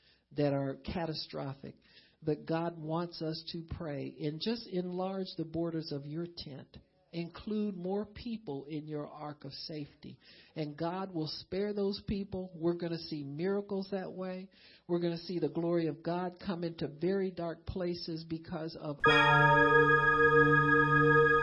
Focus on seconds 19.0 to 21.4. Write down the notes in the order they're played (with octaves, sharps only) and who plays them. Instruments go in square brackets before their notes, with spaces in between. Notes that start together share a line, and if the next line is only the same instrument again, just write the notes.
[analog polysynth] D3 A#4 D#6 G#6